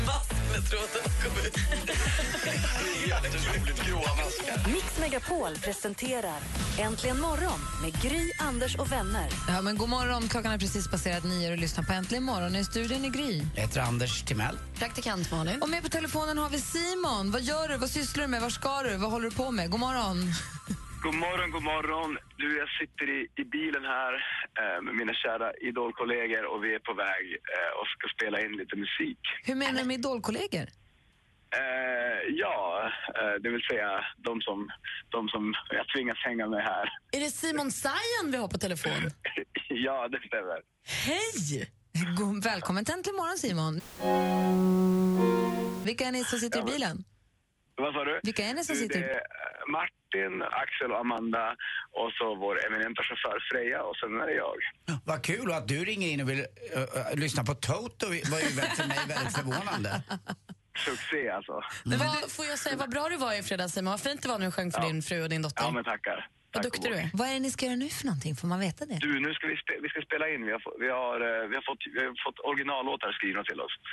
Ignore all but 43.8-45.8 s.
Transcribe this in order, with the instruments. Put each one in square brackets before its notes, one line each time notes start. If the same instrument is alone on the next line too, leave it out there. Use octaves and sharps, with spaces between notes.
[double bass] F#3 [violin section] C#4 F#4 C5 D#5 G#5
[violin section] A#3 F4 A#4